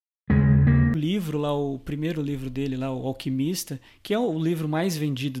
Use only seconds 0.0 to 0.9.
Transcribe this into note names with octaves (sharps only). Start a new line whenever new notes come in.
D#2 C#3 G#3
A#3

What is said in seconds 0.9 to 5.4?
livro lá, o primeiro livro dele lá, o Alquimista, que é o livro mais vendido